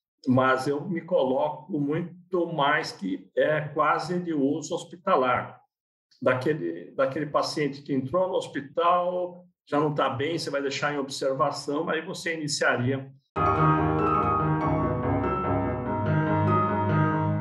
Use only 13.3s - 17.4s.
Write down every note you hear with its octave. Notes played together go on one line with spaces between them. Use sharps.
D#2 D#6
C#6
D#3 D#6
D#2
G#3 E6
D#6
C#6
D#2 D#6
D#3
C#2 C#6
B2
C#2
F#3 E6
C#2
B2
G#2
D#3
G#2
F#3 D#6
G#2
D#3
G#2